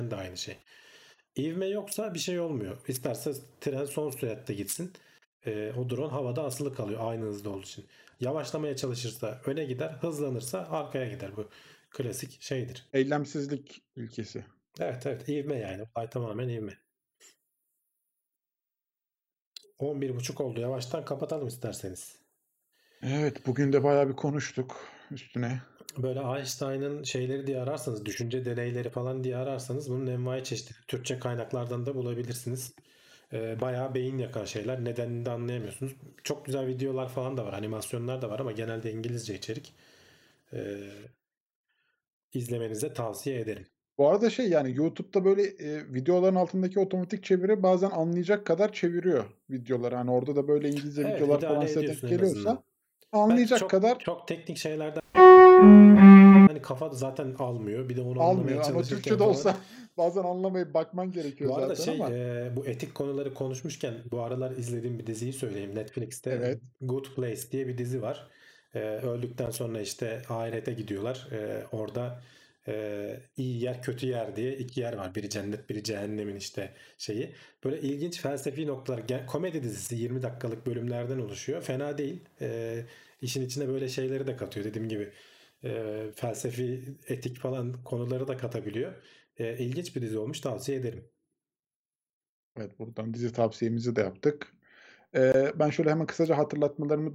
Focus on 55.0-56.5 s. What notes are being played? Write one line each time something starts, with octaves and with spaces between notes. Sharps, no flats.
F#4
G#3
G3